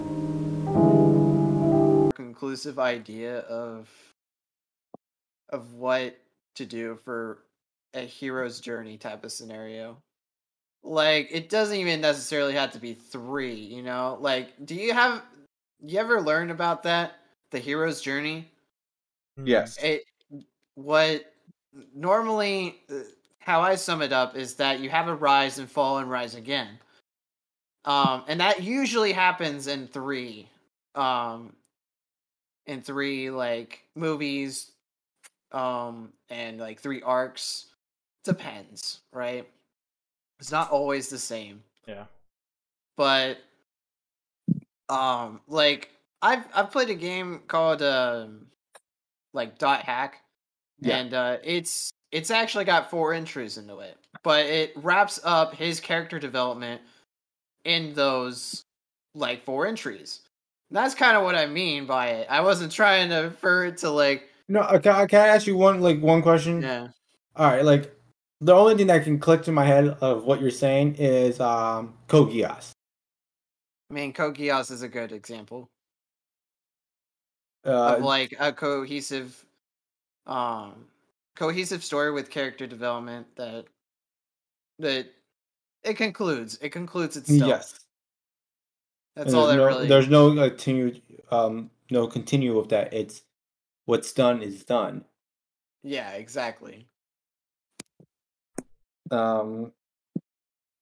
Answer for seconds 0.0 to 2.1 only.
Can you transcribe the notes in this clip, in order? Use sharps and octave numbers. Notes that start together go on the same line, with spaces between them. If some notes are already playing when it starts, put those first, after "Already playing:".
Already playing: G#1 G2 D#4
G4
G1 G2 E3 G#3 E4
E4
G4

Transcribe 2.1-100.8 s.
conclusive idea of of what to do for a hero's journey type of scenario. Like, it doesn't even necessarily have to be three. You know, like, do you have you ever learned about that the hero's journey? Yes. it what normally how I sum it up is that you have a rise and fall and rise again. Um, and that usually happens in three, um, in three like movies, um, and like three arcs. Depends, right? It's not always the same, Yeah. but um, like I've I've played a game called um, like Dot Hack, Yeah. and uh, it's it's actually got four entries into it, but it wraps up his character development in those like four entries. And that's kind of what I mean by it. I wasn't trying to refer it to like No, uh, can, I- can I ask you one like one question? yeah All right, like the only thing that can click to my head of what you're saying is um Geass. I mean Geass is a good example Uh, of like a cohesive um cohesive story with character development that that it concludes. It concludes itself. yes. That's And all there's that no, really There's no like, continue, um, no continue with that. It's what's done is done. Yeah, exactly. Um,